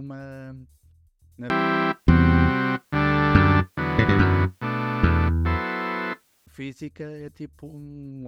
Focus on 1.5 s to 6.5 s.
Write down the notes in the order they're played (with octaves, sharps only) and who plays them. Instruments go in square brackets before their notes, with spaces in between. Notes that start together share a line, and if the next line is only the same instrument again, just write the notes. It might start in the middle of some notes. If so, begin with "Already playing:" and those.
Already playing: [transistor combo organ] E3 G3 C4 E4 G4
[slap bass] E2 [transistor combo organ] C3 G3 C4 F#4
[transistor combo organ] D2 D3 G3 D4 A4
[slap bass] F#2
[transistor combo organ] E2 D3 F#3 B3
[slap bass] A2
G2
F#2
[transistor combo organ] B2 A3 D4
[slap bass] E2
[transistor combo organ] F#3 B3 E4 A4 C5